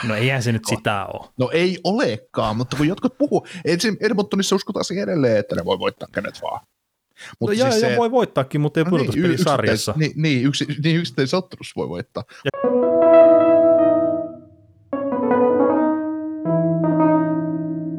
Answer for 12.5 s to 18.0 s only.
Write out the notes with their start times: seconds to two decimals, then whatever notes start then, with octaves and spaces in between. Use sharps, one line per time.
12.54 C#5
12.64 B3 B4
12.83 E4 E5
13.02 E4 E5
13.14 E5
13.21 D#4 D#5
13.40 E4 E5
13.78 D#4 D#5
14.93 C#4 C#5
15.12 B3 B4
15.23 A4
15.31 B3 B4
15.50 D#4
15.60 C#4
15.70 D#4
16.45 E3 E4
16.84 D#4
16.91 C#4
17.00 D#4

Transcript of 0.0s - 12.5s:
No eihän se nyt sitä ole. No ei olekaan, mutta kun jotkut puhuu, ensin Edmontonissa uskotaan siihen edelleen, että ne voi voittaa kenet vaan. Mutta no siis se, voi voittaakin, mutta ei no pudotuspelisarjassa. Niin, niin, yksi, niin ottelussa voi voittaa, ja.